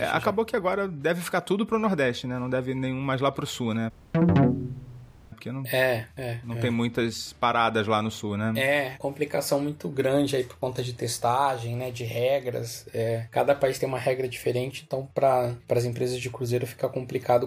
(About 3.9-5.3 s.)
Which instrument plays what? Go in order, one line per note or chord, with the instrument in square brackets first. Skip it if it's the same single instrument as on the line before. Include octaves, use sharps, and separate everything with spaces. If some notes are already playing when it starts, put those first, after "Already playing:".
[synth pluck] E3
F3
G2
C#3
B2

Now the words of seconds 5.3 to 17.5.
Porque não, É, é. não é. tem muitas paradas lá no Sul, né? É, complicação muito grande aí por conta de testagem, né, de regras. É, cada país tem uma regra diferente, então para as empresas de cruzeiro fica complicado